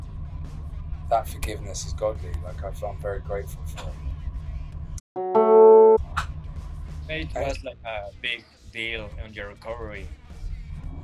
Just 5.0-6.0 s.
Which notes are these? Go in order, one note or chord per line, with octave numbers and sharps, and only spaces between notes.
F#3
A3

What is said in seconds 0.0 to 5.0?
that forgiveness is godly. Like I feel I'm very grateful for